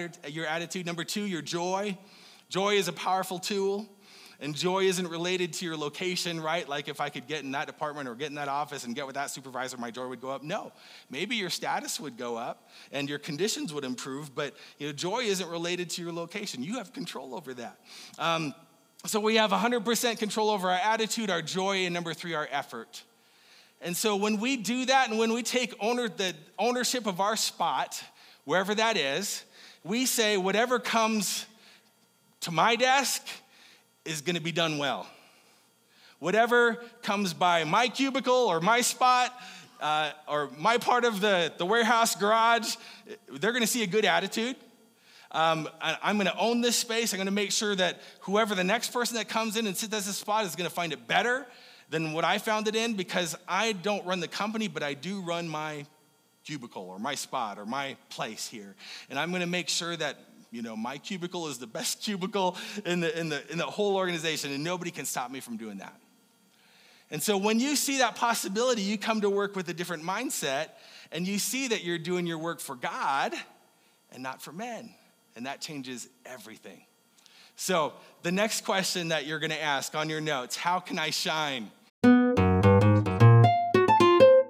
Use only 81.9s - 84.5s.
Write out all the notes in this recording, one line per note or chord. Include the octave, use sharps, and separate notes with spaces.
B3
F#2
G2
G#2
F#2
A#2
F5
F#4
A5
F4
C5